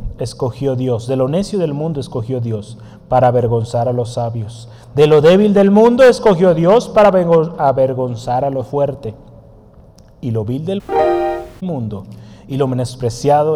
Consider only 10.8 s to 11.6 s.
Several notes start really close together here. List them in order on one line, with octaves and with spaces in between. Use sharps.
G4 A#4 G5 D#5 F4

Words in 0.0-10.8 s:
escogió Dios, de lo necio del mundo escogió Dios para avergonzar a los sabios. De lo débil del mundo escogió Dios para avergonzar a lo fuerte. Y lo vil del